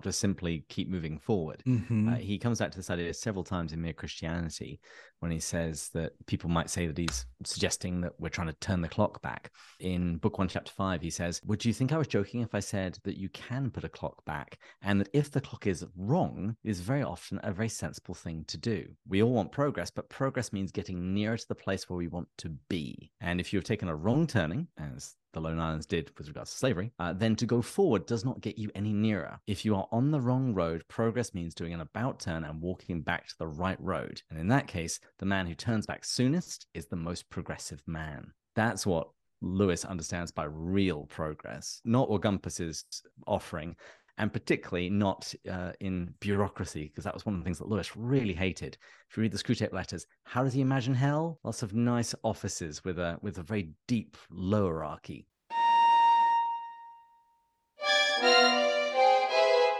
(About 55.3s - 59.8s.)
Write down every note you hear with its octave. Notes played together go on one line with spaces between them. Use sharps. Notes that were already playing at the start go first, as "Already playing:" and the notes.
A#5
D5 G5 D6 G#6 A6
B3 F4 E5 F6 A#6
D5
G#4 C5 G5
G#4 B4 C5 E5 G#5